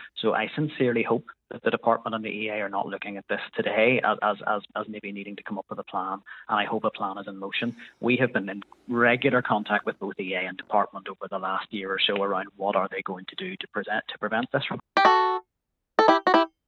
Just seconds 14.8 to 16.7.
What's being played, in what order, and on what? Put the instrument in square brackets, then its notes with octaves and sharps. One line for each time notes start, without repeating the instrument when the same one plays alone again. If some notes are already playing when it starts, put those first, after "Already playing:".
[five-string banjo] G4
F#4 A4
A4
E4 G4
F#4
E4 G4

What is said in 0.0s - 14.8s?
So I sincerely hope that the department and the EA are not looking at this today as, as, as, maybe needing to come up with a plan, and I hope a plan is in motion. We have been in regular contact with both EA and department over the last year or so around what are they going to do to present to prevent this from